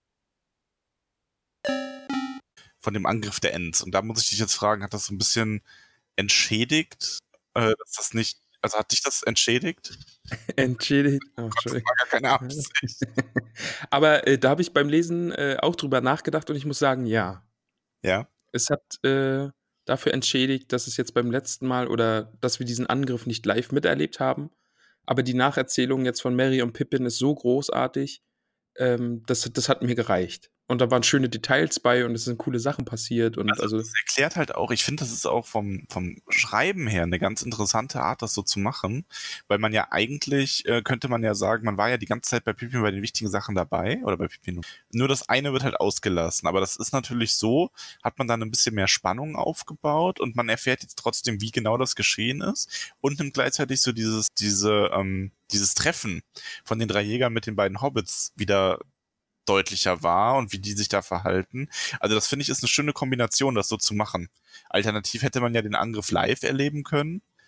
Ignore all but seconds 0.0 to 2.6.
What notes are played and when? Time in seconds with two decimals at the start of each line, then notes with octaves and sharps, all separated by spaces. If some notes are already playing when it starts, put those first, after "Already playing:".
1.65 C4 C#5 D5
2.10 C4 C#4